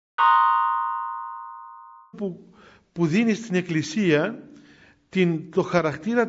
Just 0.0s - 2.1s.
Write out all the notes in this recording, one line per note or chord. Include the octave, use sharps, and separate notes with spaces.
A#5 C6 C#6 D#6 F#6